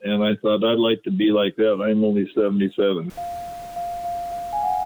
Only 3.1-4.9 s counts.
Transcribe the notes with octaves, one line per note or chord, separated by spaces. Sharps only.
F5
F5
F5
F5
G#5
F#5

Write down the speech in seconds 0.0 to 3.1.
And I thought I'd like to be like that. I'm only 77.